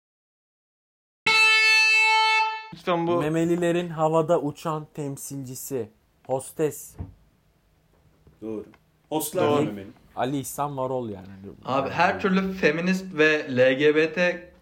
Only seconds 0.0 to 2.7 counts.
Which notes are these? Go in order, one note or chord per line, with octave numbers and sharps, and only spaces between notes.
A4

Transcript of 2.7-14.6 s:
Lütfen bu Memelilerin havada uçan temsilcisi. Hostes. Doğru. Hostlar Doğru. dememeliyim. Ali İhsan Varol yani. Abi her türlü feminist ve LGBT